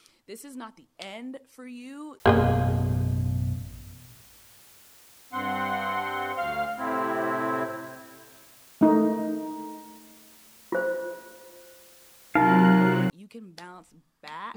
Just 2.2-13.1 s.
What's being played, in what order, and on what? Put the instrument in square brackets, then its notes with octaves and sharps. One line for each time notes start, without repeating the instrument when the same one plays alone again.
[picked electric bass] A1 F#2 B2 [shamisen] A#3 G#4 D#5
[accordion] G2 C4 F#5 C6
D2 F5 F6
A2 C3 C4 E4
[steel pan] A3 D#4
[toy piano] F4 C5
[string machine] C3 F#3 F#6 [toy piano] D#4 [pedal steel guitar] F4 A#4 F5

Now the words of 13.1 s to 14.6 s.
You can bounce back.